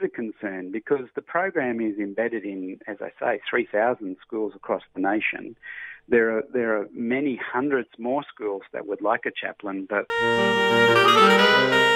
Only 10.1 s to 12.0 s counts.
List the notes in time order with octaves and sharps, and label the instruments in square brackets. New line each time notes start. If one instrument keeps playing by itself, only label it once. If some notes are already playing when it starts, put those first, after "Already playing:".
Already playing: [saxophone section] A#4
A#2
G3
G3
A#2
A#2
G4
A#2 G#4
G3 A4
A#4
G#3 B4
C3
A#4